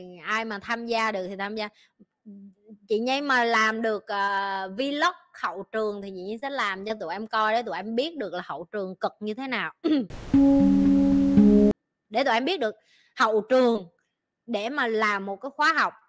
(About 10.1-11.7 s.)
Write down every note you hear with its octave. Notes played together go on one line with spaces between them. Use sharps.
C#4
G3
C#4
C#4
G#3